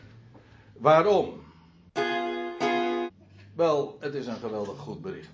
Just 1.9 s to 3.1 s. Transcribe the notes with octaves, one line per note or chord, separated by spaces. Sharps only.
B3 F4 G#4
B3 F4 G#4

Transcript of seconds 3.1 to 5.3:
Wel, het is een geweldig goed bericht.